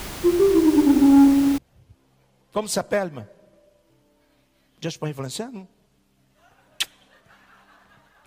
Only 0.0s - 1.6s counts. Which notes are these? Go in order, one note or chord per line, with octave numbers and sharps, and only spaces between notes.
F4
G4
E4
D#4
D4
C#4
C4
C#4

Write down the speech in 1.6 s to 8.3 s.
Como se apele, mano? Deus pode influenciar? Não.